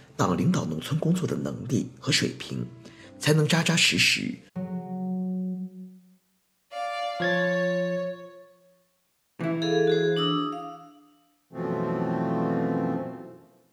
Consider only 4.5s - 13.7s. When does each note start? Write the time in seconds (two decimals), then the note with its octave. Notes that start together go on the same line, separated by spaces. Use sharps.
4.55 F#3
6.71 D5 F5
7.20 F3 C#5 G#6 A6
9.40 E3 E4
9.62 G#4 A4 F5
9.87 F#4 G#4 C5
10.16 D4 D#6 E6
10.52 F5
11.53 F#2 B2 E3 F3 A3 C4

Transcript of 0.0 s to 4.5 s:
党领导农村工作的能力和水平，才能扎扎实实